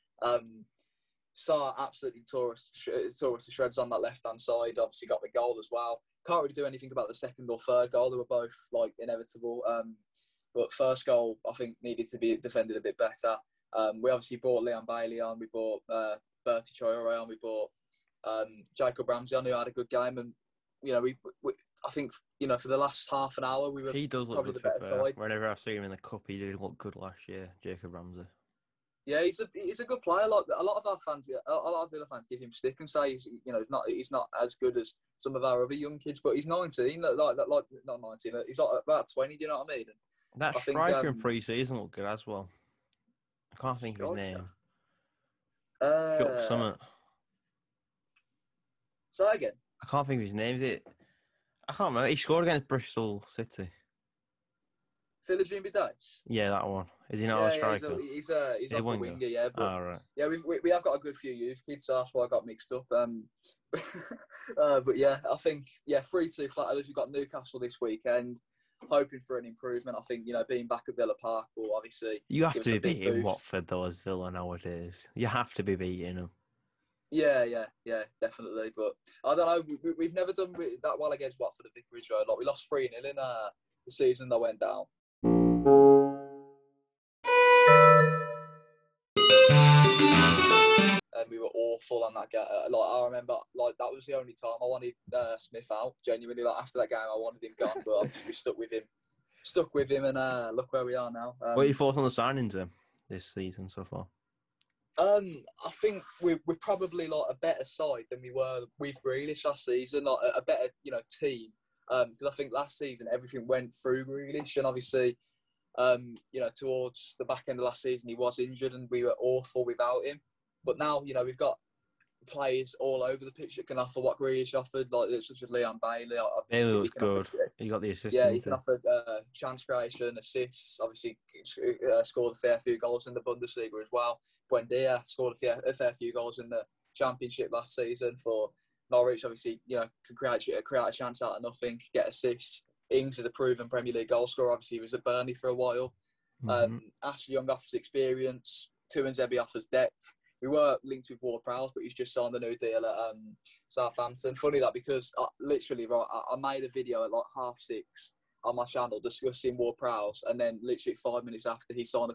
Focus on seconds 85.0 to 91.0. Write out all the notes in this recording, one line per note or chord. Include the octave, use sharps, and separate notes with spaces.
A#1
C#3
B4
D#3 D5 E6
G#4
C5
D3
G4
D4
E2
F#4
A4
G3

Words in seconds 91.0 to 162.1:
and we were awful on that game. Like I remember, like that was the only time I wanted uh, Smith out. Genuinely, like after that game, I wanted him gone. But obviously, we stuck with him. Stuck with him, and uh, look where we are now. Um, what are your thoughts on the signings um, this season so far? Um, I think we're, we're probably like a better side than we were with Grealish last season, like a, a better you know team. Um, because I think last season everything went through Grealish, and obviously, um, you know, towards the back end of last season he was injured, and we were awful without him. But now you know we've got players all over the pitch that can offer what Grealish offered, like such as Leon Bailey. obviously, Bailey he was can offer- good. You got the assist. yeah, he can offer uh, chance creation, assists. Obviously, uh, scored a fair few goals in the Bundesliga as well. Buendia scored a fair, a fair few goals in the Championship last season for Norwich. Obviously, you know, can create, create a chance out of nothing, get assists. Ings is a proven Premier League goal scorer. Obviously, he was at Burnley for a while. Mhm. Um, Ashley Young offers experience. Tuanzebe offers depth. We were linked with Ward Prowse, but he's just signed a new deal at um, Southampton. Funny that because I, literally, right, I, I made a video at like half six on my channel discussing Ward Prowse, and then literally five minutes after he signed the